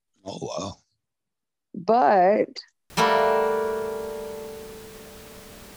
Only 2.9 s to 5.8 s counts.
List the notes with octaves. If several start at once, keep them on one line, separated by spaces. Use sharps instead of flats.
G3 A3 A#3 F#4